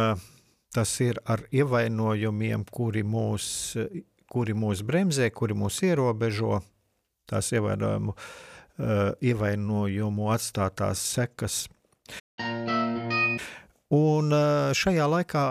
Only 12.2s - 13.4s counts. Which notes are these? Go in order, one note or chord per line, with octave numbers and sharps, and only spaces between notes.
A#2 A#5
A#3 E5
A#2
D#5